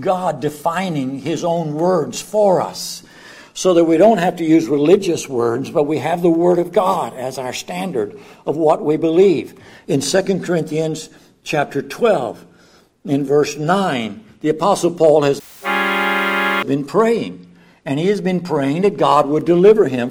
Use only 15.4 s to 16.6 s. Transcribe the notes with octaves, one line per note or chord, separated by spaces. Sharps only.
G3 C#4 F4 G#4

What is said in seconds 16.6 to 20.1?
been praying, and he has been praying that God would deliver him